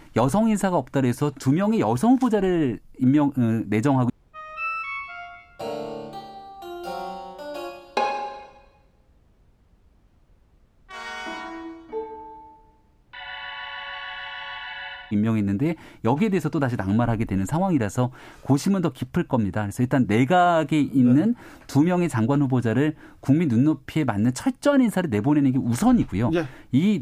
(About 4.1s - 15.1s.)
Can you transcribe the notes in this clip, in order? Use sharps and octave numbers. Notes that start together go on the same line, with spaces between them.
D#5
E6
C#6
F5
A2 D3 A3 A#3
G4
F4
F#3 C4 F5
D4
C#4 F4 G#5
C5 C#5 G#5
G#3 A#3 F#4
E4
D#4 A4
C#5 F#5 A5 B5